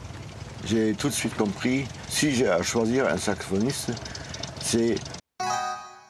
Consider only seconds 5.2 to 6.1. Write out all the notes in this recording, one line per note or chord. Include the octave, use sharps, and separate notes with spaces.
F#4 D#5 G5 G#5 B5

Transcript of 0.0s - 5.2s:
j'ai tout de suite compris, si j'ai à choisir un saxophoniste, c'est